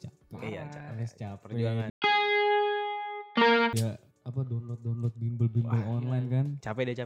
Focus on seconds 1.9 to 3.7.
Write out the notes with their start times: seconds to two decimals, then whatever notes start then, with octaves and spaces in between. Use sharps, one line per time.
2.04 G#4
3.37 A#3 A#4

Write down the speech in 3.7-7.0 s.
Dia apa download download bimbel-bimbel online kan. capek dia